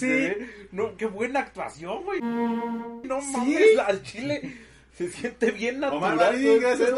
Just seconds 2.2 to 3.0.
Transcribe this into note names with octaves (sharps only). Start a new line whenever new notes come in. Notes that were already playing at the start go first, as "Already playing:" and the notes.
Already playing: A#3